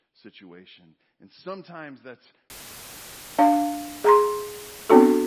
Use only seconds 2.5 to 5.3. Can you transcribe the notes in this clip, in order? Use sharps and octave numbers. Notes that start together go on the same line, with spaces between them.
D4 F5
G#4 A#5 C6
B3 C4 D4 F#4 A4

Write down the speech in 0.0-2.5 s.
situation. And sometimes that